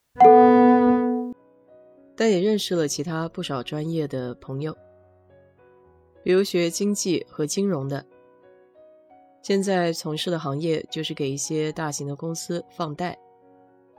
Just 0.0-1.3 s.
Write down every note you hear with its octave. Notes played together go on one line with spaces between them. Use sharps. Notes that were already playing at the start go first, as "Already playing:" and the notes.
B3 A4 F#5